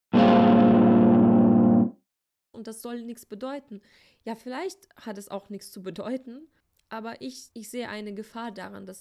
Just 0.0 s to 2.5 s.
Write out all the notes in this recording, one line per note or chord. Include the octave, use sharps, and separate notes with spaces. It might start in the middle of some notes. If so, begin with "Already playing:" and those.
G2 A#2 G#3 B3 C4 F4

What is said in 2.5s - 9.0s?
und das soll nichts bedeuten. Ja, vielleicht hat es auch nichts zu bedeuten, aber ich, ich sehe eine Gefahr daran, dass